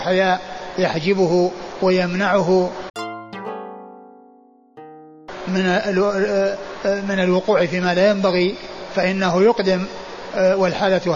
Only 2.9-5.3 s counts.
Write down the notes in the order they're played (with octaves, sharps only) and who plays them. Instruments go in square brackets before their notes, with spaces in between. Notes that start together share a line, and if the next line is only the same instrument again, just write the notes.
[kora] A2 [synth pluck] F5 C6
[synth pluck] G3 [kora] G#3 G4 B4
[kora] A3 B3 C#4
D#3